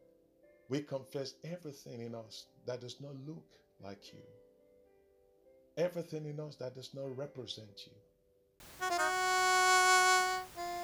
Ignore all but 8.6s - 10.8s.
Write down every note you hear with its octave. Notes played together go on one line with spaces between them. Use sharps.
F#4
F4
D#4 F#4
F4